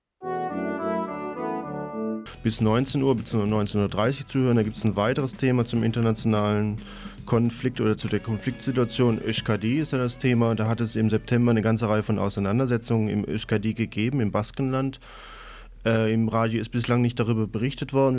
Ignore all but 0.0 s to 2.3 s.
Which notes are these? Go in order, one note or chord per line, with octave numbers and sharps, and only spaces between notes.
E2 B2 A3 F#4
F#2 E3 A3 D4
F#2 F#3 A3 E4
D2 D3 F#3 D4
F#2 E3 A3 B3
D2 D3 F#3 D4
A2 A3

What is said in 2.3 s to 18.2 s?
bis 19 Uhr bzw. 19.30 Uhr zuhören. Da gibt es ein weiteres Thema zum internationalen Konflikt oder zu der Konfliktsituation. ÖSKD ist ja das Thema. Da hat es im September eine ganze Reihe von Auseinandersetzungen im ÖSKD gegeben, im Baskenland. Äh, Im Radio ist bislang nicht darüber berichtet worden.